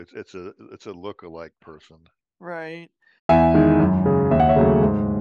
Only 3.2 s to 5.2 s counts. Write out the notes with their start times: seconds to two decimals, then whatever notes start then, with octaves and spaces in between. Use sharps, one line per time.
3.29 E2 E5 G#5
3.54 D#3 G#3
3.80 F#2
4.05 C#3 G#3
4.31 D#2 E5
4.40 F#5
4.49 C#5 E5
4.56 C#3 F#3 A3
4.82 G#2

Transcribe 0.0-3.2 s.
It's it's a it's a look-alike person. Right.